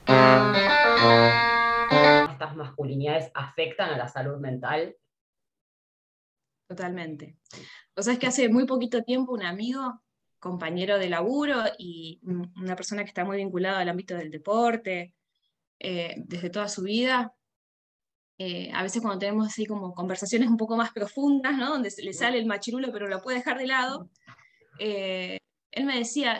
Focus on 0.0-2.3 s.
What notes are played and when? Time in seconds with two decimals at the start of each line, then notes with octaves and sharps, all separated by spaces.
0.08 C3 G#3
0.54 G3
0.69 D4
0.84 A#3
0.97 A#2 C4
1.10 A#3
1.91 D3 C4
2.04 D4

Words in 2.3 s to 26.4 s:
a estas masculinidades afectan a la salud mental? Totalmente. O sea, es que hace muy poquito tiempo un amigo, compañero de laburo y una persona que está muy vinculada al ámbito del deporte, eh, desde toda su vida, eh, a veces cuando tenemos así como conversaciones un poco más profundas, ¿no? donde le sale el machirulo pero lo puede dejar de lado, eh, él me decía,